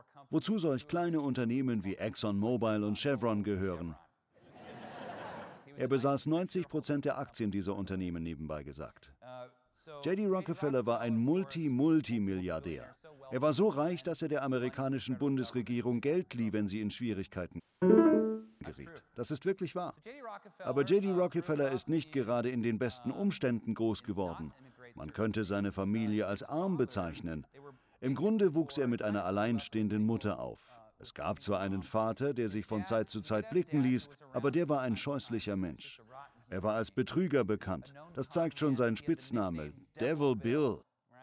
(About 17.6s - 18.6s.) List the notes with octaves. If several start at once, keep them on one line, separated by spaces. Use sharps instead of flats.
F#3
A3
E4
D#4
A3